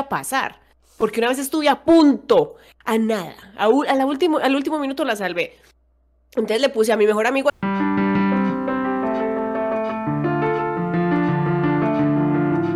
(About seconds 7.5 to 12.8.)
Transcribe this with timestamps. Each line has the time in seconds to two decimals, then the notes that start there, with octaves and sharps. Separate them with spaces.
7.63 G3
7.80 D4
7.97 G3
8.15 G3
8.32 C4
8.50 G3
8.68 C4
8.84 G4
9.03 A3
9.20 A4
9.36 A3
9.55 A3
9.72 A3
9.89 A3
10.07 D3
10.24 F4
10.42 A4
10.59 A4
10.77 F3
10.94 F3
11.11 D4
11.28 D3
11.46 F3
11.63 D4
11.82 A3
11.99 D3
12.16 F3
12.34 F3
12.51 A2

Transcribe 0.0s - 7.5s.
a pasar? Porque una vez estuve a punto, a nada. A, a la último, al último minuto la salvé. Entonces le puse a mi mejor amigo